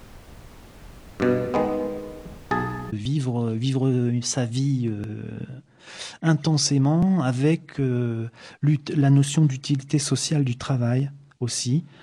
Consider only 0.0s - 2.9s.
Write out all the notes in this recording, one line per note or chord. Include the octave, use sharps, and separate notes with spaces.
G2 B2
D#3 G#3 B3
B1 G#4 A5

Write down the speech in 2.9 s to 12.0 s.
vivre, vivre sa vie euh, intensément avec euh, la notion d'utilité sociale du travail aussi